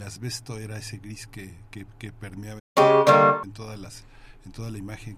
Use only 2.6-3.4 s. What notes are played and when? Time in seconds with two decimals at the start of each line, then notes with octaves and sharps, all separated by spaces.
2.77 C#3 G#3 G4
3.07 D3 D#3 G3 A#3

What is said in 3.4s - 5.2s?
en todas las en toda la imagen